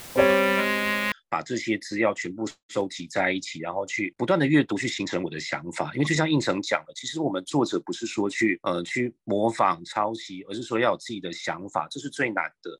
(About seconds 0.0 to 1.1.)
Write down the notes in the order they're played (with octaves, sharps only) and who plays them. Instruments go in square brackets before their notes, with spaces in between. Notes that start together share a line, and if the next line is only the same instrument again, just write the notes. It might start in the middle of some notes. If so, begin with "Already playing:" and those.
[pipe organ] G3 [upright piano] C4 G4 C#5
[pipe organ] G#3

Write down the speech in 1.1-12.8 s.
把这些资料全部收集在一起，然后去不断的阅读，去形成我的想法。因为就像应成讲的，其实我们作者不是说去呃去模仿抄袭，而是说要有自己的想法，这是最难的。